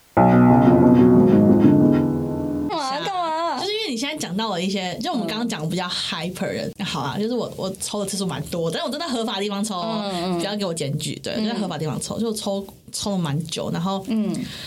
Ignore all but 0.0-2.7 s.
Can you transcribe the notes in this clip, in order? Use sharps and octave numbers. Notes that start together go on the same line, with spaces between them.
B1
B2
F#1
F2
B2
F#3
G#1
G#2
F2
D3
E2